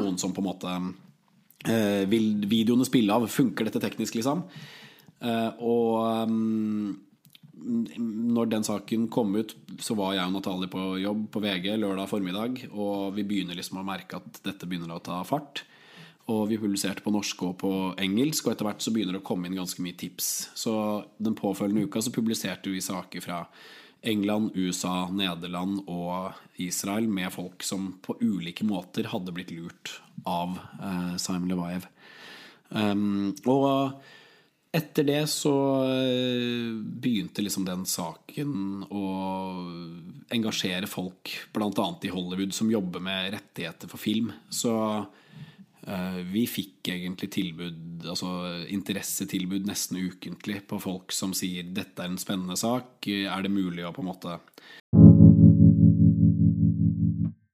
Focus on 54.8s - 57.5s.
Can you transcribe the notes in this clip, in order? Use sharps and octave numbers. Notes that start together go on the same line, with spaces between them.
F#2 A2 E3 G#3 C#4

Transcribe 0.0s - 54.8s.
noen som på en måte eh, Vil videoene spille av? Funker dette teknisk, liksom? Eh, og um, når den saken kom ut, så var jeg og Natalie på jobb på VG lørdag formiddag, og vi begynner liksom å merke at dette begynner å ta fart. Og vi publiserte på norsk og på engelsk, og etter hvert så begynner det å komme inn ganske mye tips. Så den påfølgende uka så publiserte vi saker fra England, USA, Nederland og Israel med folk som på ulike måter hadde blitt lurt av eh, Simon Levaev. Um, og etter det så eh, begynte liksom den saken å engasjere folk, bl.a. i Hollywood, som jobber med rettigheter for film. Så vi fikk egentlig tilbud, altså interessetilbud nesten ukentlig på folk som sier dette er en spennende sak, er det mulig å på en måte